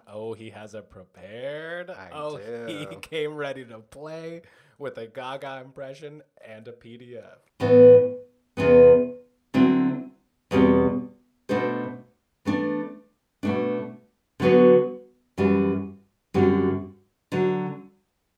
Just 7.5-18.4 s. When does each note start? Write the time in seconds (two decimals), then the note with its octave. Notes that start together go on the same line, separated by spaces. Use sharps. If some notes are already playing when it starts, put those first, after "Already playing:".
7.60 A2 E3 B3
8.57 E2 C3 E3 B3
9.54 D3 F#3 C4 E4
10.51 E2 B2 G3 C4
11.49 B2 A3 D4 A4 C5
12.45 E3 A3 D4
13.43 B2 A3 D4
14.40 D3 F#3 B3 F#4
15.38 F#2 E3 G3
16.34 F#2 D3 G3 C4 F#4
17.32 D3 F#3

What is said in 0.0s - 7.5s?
Oh, he has it prepared. I oh, he came ready to play with a Gaga impression and a PDF.